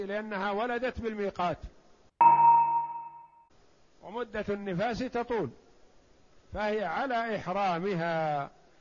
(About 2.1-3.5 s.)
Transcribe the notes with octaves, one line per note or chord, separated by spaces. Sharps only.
A#5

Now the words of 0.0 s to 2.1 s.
لأنها ولدت بالميقات.